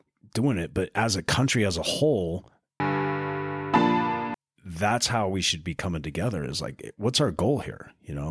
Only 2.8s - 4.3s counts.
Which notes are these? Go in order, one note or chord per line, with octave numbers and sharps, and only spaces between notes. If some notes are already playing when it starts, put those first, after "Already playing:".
Already playing: G2 D3 G#5
A#2 F3 A#3 D4 A5 B5